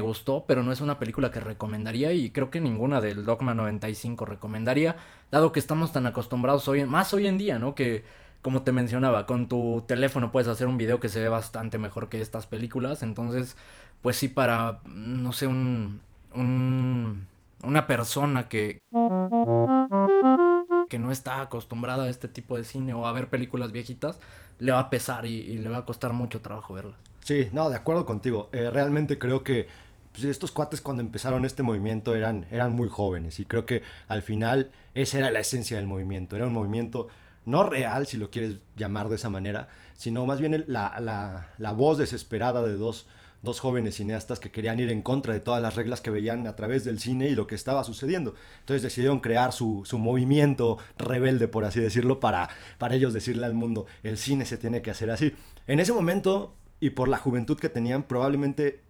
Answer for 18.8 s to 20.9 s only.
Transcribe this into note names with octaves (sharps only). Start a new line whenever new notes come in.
A#3
F#3
A#3
A#2
C4
G3
G4
C4
F4
F4